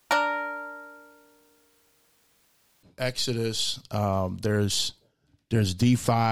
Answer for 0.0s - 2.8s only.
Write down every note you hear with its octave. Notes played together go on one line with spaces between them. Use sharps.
D4 A#4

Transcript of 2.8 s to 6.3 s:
Exodus. Um, there's there's DeFi.